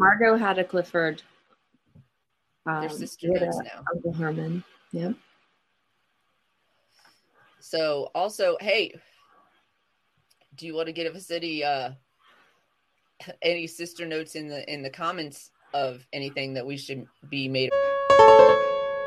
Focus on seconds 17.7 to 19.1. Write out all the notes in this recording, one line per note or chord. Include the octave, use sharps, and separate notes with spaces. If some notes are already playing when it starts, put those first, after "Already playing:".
Already playing: C#5
C#5
A4
C#5
C5
C#5